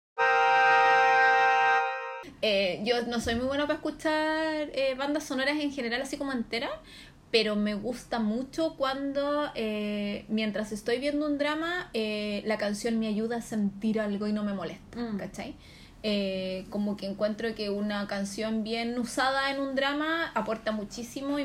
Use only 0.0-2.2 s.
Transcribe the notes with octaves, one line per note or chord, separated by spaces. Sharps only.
A#4 C5 G5 A#5 D#6 E6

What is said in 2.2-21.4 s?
eh, yo no soy muy buena para escuchar eh, bandas sonoras en general, así como enteras, pero me gusta mucho cuando eh, mientras estoy viendo un drama, eh, la canción me ayuda a sentir algo y no me molesta, Mm. ¿cachai? Eh, como que encuentro que una canción bien usada en un drama aporta muchísimo y